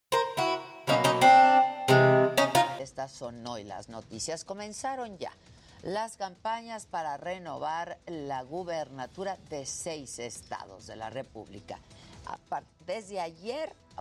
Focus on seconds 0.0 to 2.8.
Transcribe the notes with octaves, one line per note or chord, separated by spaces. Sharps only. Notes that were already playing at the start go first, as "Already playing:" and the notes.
A#4 C5
E4 F#4
B2 F#3 A#3 C#4 D#4
C#4 D#4
C4 D4
C3 E3 G#3
C#4 D#4
D#4 F4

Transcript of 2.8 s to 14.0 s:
estas son hoy las noticias. Comenzaron ya las campañas para renovar la gubernatura de seis estados de la República. Desde ayer, a